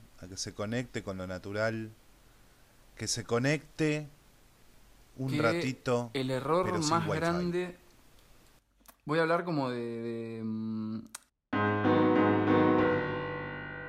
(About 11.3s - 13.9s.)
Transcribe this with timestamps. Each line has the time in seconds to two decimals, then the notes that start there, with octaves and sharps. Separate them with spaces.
11.53 G#2
11.84 D#3 F#3 B3
12.16 G#2
12.47 D#3 F#3 B3
12.78 G1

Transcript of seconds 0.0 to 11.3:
a que se conecte con lo natural, que se conecte un Que ratito. El error más grande. Voy a hablar como de, de, mm,